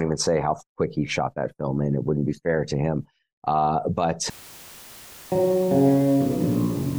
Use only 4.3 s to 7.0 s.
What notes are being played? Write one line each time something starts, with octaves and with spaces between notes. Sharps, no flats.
F#3
C#3
B1
A#1
F#1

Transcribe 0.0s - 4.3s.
even say how quick he shot that film in. It wouldn't be fair to him. Uh, but